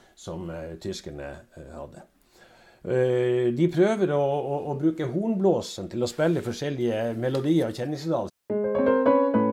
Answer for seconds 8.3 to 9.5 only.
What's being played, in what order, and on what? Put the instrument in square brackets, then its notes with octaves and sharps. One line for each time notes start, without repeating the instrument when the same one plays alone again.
[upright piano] G#3
C5
C4 C#5
A#4 C5
C#4 B4 C#5
A2 B4 C#5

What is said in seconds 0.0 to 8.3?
som uh, tyskerne uh, hadde. Eh, de prøver å, å, å, bruke hornblåsen til å spille forskjellige melodier og kjenningssignal,